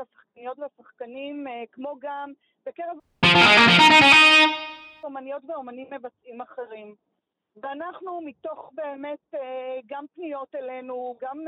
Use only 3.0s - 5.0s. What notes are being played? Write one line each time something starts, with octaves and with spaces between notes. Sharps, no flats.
F3
F3
A#3
G#3
A#3
F3
D#4
D#4
C#4
D#4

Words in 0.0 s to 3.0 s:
השחקניות והשחקנים, uh, כמו גם בקרב